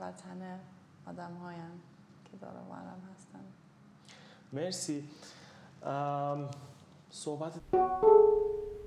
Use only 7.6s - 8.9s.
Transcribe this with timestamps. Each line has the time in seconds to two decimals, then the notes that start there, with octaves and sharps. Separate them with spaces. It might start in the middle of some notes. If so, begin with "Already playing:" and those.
7.73 F#4
8.03 A4
8.07 G#4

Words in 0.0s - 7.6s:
وطن آدم هایم که داره برم هستن مرسی. صحبت